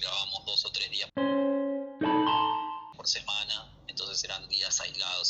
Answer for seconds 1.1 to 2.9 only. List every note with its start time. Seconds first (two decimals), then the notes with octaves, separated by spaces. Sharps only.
1.17 C#4 C5
2.01 D#4 A4 D5 A5 B5
2.27 A5 A#5 C6